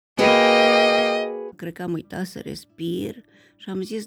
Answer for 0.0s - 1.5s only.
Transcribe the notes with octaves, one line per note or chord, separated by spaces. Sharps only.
A#3 F#4 G#4 B4 D#5 G5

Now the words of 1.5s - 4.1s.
cred că am uitat să respir și am zis,